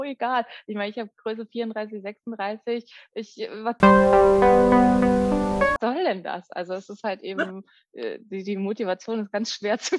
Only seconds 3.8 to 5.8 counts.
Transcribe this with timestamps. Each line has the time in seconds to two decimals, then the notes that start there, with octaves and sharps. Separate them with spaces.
3.83 G3 C5
4.13 G3
4.42 B3
4.72 B3
5.02 B3
5.32 D4
5.61 C#5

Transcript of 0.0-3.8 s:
egal. Ich meine, ich habe Größe 34, 36. Ich, was